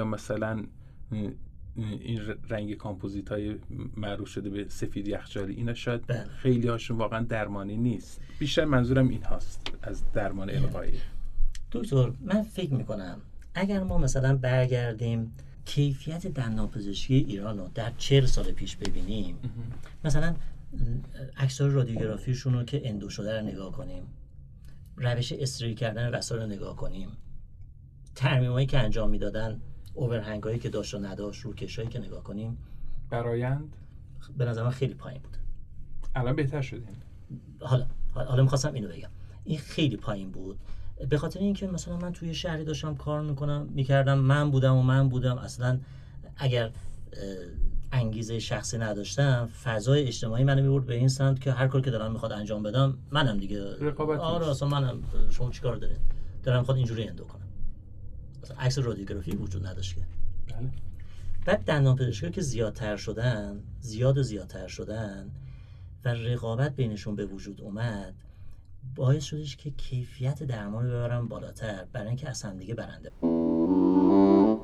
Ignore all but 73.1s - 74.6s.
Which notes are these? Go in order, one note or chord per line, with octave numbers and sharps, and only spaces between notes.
E2 C4
D4
E4
F#2 D4
E4
D4
E4
G2
D4
E4
D4
A2